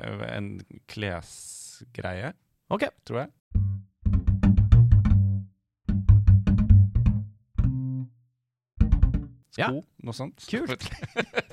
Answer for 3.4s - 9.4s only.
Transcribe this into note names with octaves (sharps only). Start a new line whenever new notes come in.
G2
G2
F2
G2
G2
G#2
A#2
G#2
G#2
G2
G2
G#2
G2
G2
G#2
G2
A#2
G#2
A#2
C3
D#3
D3
C3
D3